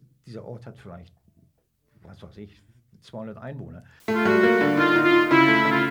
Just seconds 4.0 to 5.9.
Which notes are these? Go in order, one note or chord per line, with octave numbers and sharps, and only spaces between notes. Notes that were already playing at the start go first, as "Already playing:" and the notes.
A3
F4
G3 F#4
A#3
D3
D#4 F4
D#4
F4
D#4
C#3 E4
A3
C#3
F4